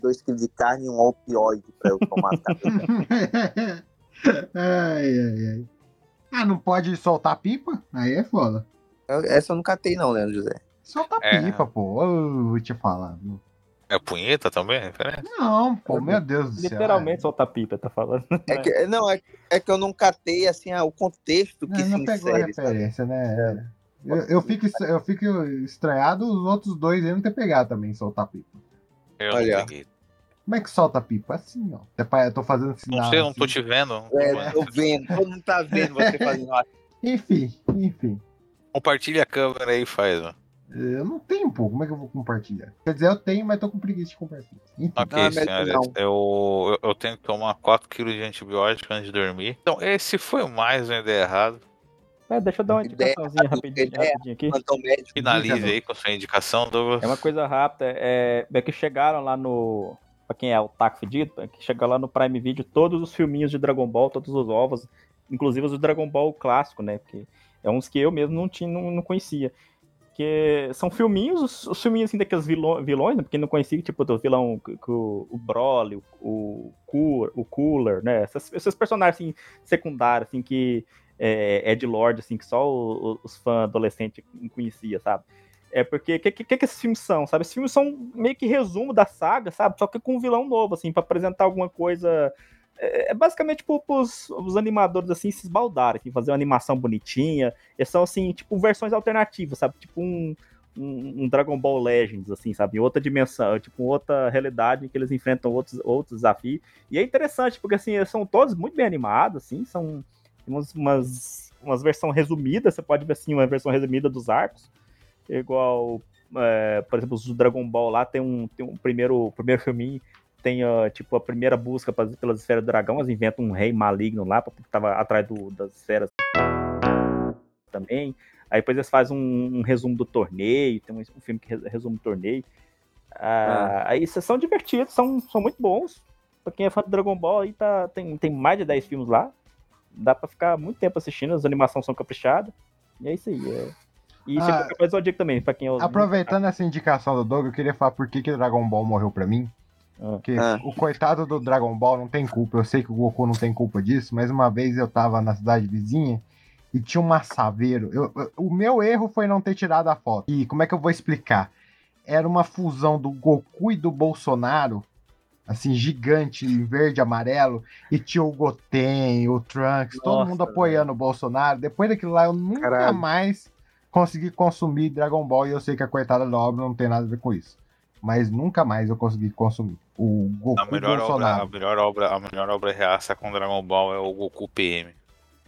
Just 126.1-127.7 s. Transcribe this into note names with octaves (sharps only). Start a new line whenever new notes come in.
C#5
E2 B2 E5
B1 B2